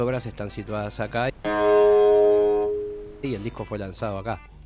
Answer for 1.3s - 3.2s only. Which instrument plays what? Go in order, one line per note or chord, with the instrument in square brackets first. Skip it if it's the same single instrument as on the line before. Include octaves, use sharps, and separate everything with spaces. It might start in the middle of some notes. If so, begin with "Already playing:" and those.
[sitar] G#2